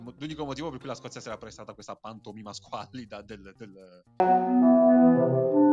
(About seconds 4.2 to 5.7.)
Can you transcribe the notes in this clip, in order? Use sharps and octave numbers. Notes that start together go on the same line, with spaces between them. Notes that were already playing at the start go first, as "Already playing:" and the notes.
Already playing: F#3
B3
B3
E3
B3
E3
C3
C3
D4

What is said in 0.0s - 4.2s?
l'unico motivo per cui la Scozia si era prestata a questa pantomima squallida del, del,